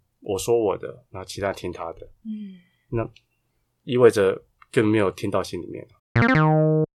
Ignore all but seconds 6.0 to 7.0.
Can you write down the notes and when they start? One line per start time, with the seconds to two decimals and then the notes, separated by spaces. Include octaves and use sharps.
6.16 A#2
6.22 A#3
6.28 C4
6.35 D#3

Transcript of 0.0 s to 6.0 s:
我说我的，然后其他人听他的，嗯那意味着更没有听到心里面。